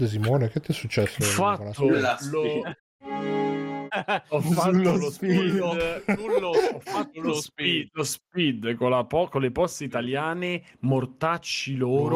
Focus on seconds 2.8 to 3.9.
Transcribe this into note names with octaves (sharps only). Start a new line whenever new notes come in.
D#3 G#3 C#4 G#4